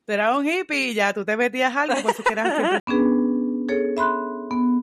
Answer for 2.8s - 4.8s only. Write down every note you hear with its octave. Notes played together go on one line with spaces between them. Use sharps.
B3 C#4 D4 G#4 B4
G#4 A4 C#5
E5 B5 C6 F#6
B3